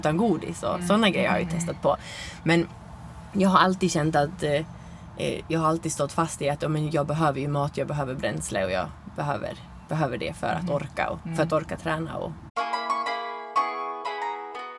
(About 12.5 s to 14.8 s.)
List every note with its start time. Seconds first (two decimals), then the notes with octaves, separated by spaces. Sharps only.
12.56 A#3 E4 G#4 C#6
12.73 B5
12.90 C#6
13.06 A#3 E4 G#4 B5
13.56 B3 E4 G#4 C#6
14.05 B3 E4 G#4 B5
14.22 A#5
14.55 B3 F#4